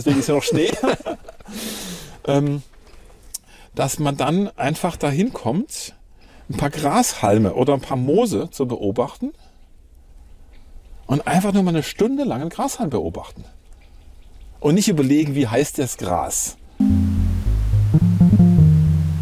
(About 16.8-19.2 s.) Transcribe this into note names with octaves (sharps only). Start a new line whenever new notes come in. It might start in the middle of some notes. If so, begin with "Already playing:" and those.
Already playing: G#3 C4
F2
F1
G#1
G#2
D#3
G#2 F3
F3
G#2 G#3
F3
F2 D#3
F2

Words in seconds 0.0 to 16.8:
deswegen ist hier noch Schnee. ähm, dass man dann einfach dahin kommt, ein paar Grashalme oder ein paar Moose zu beobachten und einfach nur mal eine Stunde lang einen Grashalm beobachten. Und nicht überlegen, wie heißt das Gras.